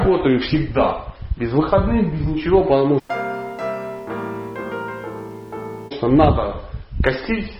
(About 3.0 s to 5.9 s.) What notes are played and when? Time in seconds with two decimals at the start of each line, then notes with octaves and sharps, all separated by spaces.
3.09 C3 G3 A#3 F5
3.59 C3 G3 A#3 E5
4.07 A2 E3 G3 A#3
4.56 A2 E3 G3 A#3 C5
4.72 A#4
4.88 C5
5.04 A2 E3 G3 A#3 A4
5.52 A2 E3 G3 A#3 A4